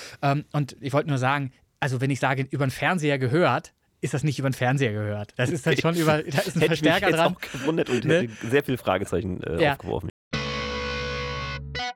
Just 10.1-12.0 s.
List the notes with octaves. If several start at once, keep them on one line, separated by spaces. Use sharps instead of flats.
C#2 C#3 A3 B4 C#5
B4 F#5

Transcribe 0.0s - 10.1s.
Ähm, und ich wollte nur sagen, also wenn ich sage, über den Fernseher gehört, ist das nicht über den Fernseher gehört. Das ist dann schon über, da ist ein Verstärker dran. auch gewundert und Ne? hätte sehr viele Fragezeichen äh, Ja, aufgeworfen.